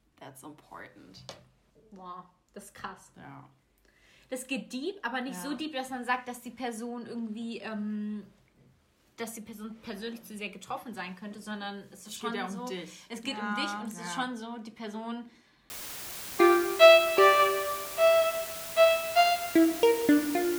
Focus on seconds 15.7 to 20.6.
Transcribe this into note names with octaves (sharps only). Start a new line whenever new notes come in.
F4 G4
E5
G4 D5
E5
E5
F5
E4
A#4
D4
F4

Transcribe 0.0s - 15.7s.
That's important. Wow, das ist krass. Ja das geht deep, aber nicht ja. so deep, dass man sagt, dass die Person irgendwie, ähm, dass die Person persönlich zu sehr getroffen sein könnte, sondern es ist es schon geht ja um so. Dich. Es geht ja, um dich und es ist schon so, die Person